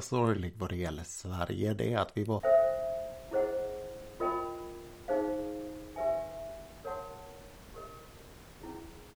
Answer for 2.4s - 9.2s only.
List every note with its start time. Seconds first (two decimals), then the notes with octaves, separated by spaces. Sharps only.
2.43 A4 C5 E5 G5
3.31 E4 G#4 C5 D#5 F#5
4.20 F4 A#4 D#5 G5 B5
5.08 D#4 G#4 C5 F5
5.96 G4 B4 E5 G#5
6.85 A#4 C#5 F#5 A5 C6
7.74 G4 A#4 D#5
8.62 C#4 E4 G#4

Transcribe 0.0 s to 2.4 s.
sorglig vad det gäller Sverige det är att vi var